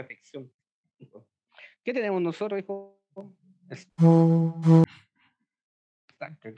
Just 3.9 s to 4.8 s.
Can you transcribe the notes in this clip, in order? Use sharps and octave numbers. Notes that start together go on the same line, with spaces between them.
E3
E3